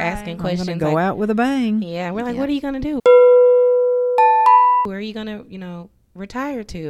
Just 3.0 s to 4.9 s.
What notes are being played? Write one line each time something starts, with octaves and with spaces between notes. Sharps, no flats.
B4
A5
B5